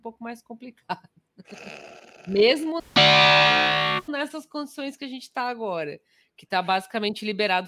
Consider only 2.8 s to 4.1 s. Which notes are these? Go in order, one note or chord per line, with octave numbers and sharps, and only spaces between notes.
F#4 D5